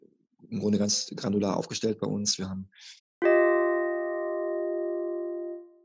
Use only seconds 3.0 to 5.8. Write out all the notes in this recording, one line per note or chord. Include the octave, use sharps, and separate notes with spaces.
F4 G4 D#5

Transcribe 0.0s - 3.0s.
im Grunde ganz granular aufgestellt bei uns. Wir haben